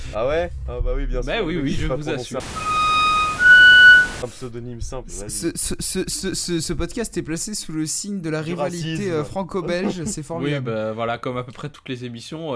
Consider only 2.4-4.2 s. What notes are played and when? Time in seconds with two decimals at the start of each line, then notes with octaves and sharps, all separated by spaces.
2.58 D#6
3.40 F#6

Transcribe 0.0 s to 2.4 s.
Ah ouais? Ah bah oui, bien sûr. Bah oui, oui, je vous assure.